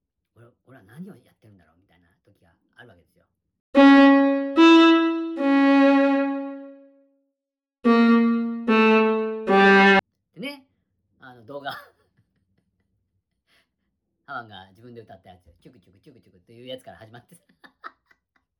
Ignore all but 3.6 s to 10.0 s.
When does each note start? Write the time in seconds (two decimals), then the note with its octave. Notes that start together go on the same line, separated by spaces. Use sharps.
3.76 C#4
4.58 E4
5.40 C#4
7.86 A#3
8.69 A3
9.50 G3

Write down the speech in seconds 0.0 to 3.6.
俺、俺は何をやってるんだろうみたいな時があるわけですよ。